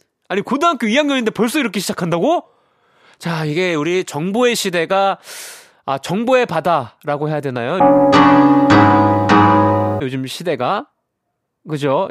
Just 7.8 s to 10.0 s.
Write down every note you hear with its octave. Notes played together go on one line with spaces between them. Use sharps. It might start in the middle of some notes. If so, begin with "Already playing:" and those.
Already playing: C#3 F#3 B3 D4 G#4
C#3 F#3 B3 D4 G#4
G#2 F#3 B3 E4 G#4
G#2 F#3 B3 E4 G#4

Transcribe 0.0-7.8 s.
아니 고등학교 2학년인데 벌써 이렇게 시작한다고? 자, 이게 우리 정보의 시대가 아, 정보의 바다라고 해야 되나요?